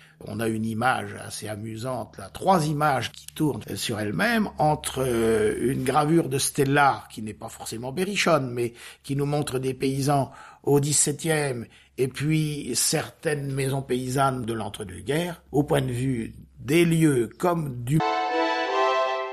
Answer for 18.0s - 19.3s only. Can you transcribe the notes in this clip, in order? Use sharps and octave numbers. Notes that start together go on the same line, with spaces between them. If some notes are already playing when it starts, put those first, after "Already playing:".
Already playing: E4 A4 C5 F#5 A5
E4 B4 F#5 A5
G4 C5 E5 A5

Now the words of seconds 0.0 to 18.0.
on a une image assez amusante, là, trois images qui tournent sur elles-mêmes, entre euh, une gravure de Stella, qui n'est pas forcément berrichonne, mais qui nous montre des paysans au XVIIe, et puis certaines maisons paysannes de l'entre-deux-guerres, au point de vue des lieux comme du